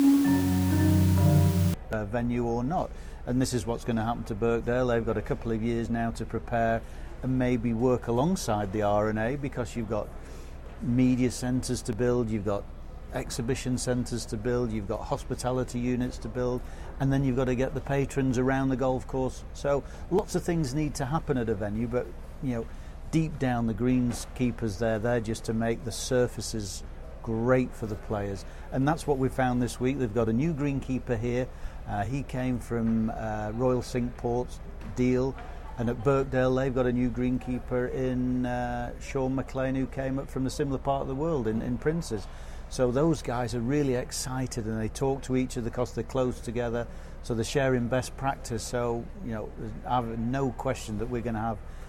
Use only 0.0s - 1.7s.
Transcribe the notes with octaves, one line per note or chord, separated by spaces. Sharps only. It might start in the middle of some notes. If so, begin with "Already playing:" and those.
Already playing: C#4
F#2 C#3 F#3
F#2 D#3 F#3 D#4
G2 D3 F3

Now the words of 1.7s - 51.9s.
uh, venue or not. And this is what's going to happen to Birkdale. They've got a couple of years now to prepare and maybe work alongside the R&A because you've got media centres to build, you've got exhibition centres to build, you've got hospitality units to build, and then you've got to get the patrons around the golf course. So lots of things need to happen at a venue, but you know, deep down the greenskeepers there, they're just to make the surfaces great for the players, and that's what we found this week. They've got a new greenkeeper here. Uh, he came from uh, Royal Cinque Ports Deal. And at Birkdale, they've got a new greenkeeper in uh, Sean McLean, who came up from a similar part of the world in, in Princes. So those guys are really excited, and they talk to each other because they're close together. So they're sharing best practice. So you know, I have no question that we're going to have